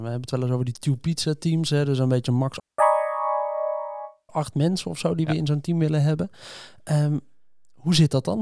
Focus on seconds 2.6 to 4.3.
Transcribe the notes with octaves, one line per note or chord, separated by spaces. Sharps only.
D5 D#5 G#5 A#5 B5 C#6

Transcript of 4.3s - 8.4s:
acht mensen of zo die Ja. we in zo'n team willen hebben. Ehm, hoe zit dat dan?